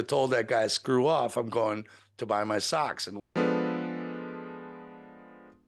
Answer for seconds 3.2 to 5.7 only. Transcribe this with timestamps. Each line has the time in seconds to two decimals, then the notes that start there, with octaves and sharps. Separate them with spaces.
3.36 F3 G#3 B3 D4 A4 B4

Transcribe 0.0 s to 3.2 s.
have told that guy, "Screw off! I'm going to buy my socks in